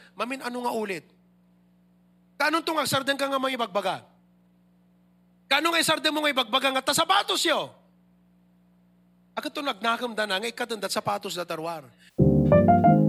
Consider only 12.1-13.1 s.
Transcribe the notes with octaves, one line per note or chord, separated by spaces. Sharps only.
D#2 D3 G3 C4
G2 F3 A#3 D5
F5
D#3 G#3 C4 F5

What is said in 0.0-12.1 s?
Mamin, ano nga ulit? Kanong tong agsarden ka nga mga ibagbaga? Kanong isarden mo nga ibagbaga nga ta sapatos yaw? Agad to nagnakam na, nga ikatan dat sapatos da tarwar.